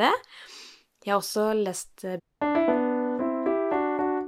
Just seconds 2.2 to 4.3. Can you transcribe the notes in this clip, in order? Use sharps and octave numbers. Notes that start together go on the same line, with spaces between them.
D4
E4
B3 D4
C4 E4
E4 G4
D4 F#4
D4 F#4